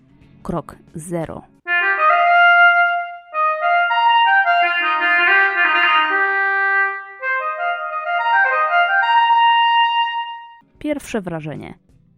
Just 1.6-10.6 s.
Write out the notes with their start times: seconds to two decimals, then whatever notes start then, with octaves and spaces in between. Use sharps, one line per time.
1.67 F4
1.82 G4
1.98 D#5
2.10 F5
3.34 D#5
3.62 F5
3.90 A#5
4.08 A#5
4.26 G5
4.46 F5
4.63 F4
4.83 D#4
5.01 F4
5.19 F4
5.28 G4
5.56 F4
5.65 D#4
5.74 F4
5.83 D#4
6.11 G4
7.22 C5
7.41 D#5
7.59 F5
7.77 D#5
7.91 D#5
8.06 F5
8.20 A#5
8.33 G5
8.45 C5
8.51 D#5
8.70 F5
8.89 G5
9.02 A#5
9.16 A#5
9.30 A#5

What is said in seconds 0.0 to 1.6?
Krok 0.